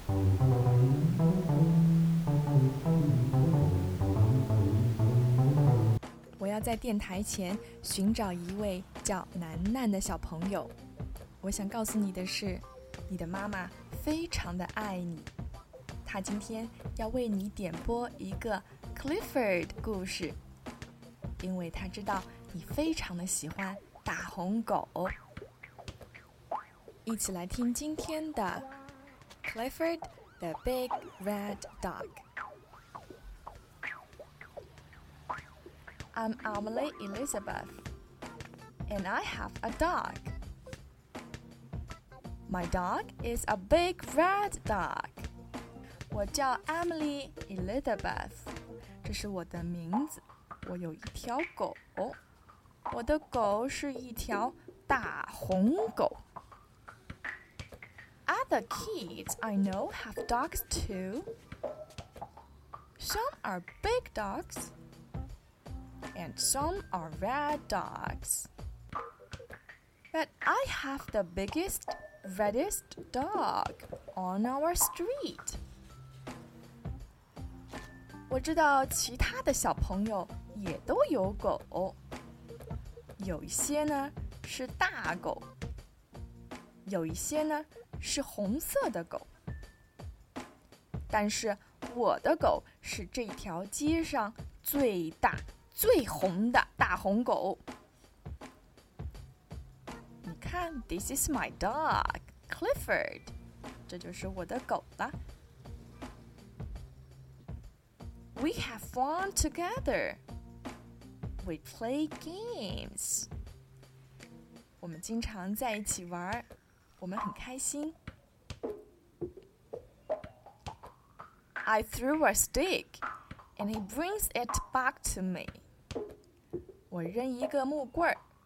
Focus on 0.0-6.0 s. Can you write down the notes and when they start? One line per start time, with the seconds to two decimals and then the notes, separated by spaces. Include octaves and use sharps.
0.09 G2
0.23 F#2
0.40 C3
0.51 B2
0.66 B2
0.81 C3
0.91 D3
1.01 E3
1.10 F#3
1.19 E3
1.30 F#3
1.49 D3
1.58 E3
2.27 D3
2.47 D3
2.55 C3
2.85 E3
3.00 D3
3.09 A2
3.13 B2
3.23 C3
3.33 C3
3.43 E3
3.53 D3
3.62 F#2
4.01 G2
4.16 A2
4.30 C3
4.50 A2
4.59 G2
4.70 A2
4.78 B2
4.89 A2
4.99 A2
5.08 B2
5.38 C3
5.47 D3
5.57 D3
5.67 B2
5.76 A2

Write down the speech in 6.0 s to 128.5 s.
我要在电台前寻找一位叫楠楠的小朋友。我想告诉你的是，你的妈妈非常的爱你。她今天要为你点播一个 Clifford 故事，因为她知道你非常的喜欢大红狗。一起来听今天的 Clifford the Big Red Dog. I'm Emily Elizabeth, and I have a dog. My dog is a big red dog. 我叫 Emily Elizabeth，这是我的名字。我有一条狗，我的狗是一条大红狗。Other kids I know have dogs too. Some are big dogs and some are red dogs. But I have the biggest, reddest dog on our street. 我知道其他的小朋友也都有狗，有一些呢是大狗，有一些呢是红色的狗，但是我的狗是这条街上最大。最红的大红狗。你看，This is my dog, Clifford。这就是我的狗了。We have fun together. We play games. 我们经常在一起玩，我们很开心。I threw a stick, and he brings it back to me. 我扔一个木棍儿，